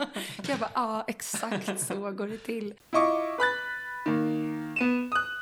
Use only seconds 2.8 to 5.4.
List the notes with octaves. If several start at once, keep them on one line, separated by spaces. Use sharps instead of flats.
E4 F4 D#5 C#6 D6
B4 B5 F#6 A6
D#3 A#3
B3 D#7 E7
D#6 F#6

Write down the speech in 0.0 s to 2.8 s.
Jag bara, ja exakt så går det till.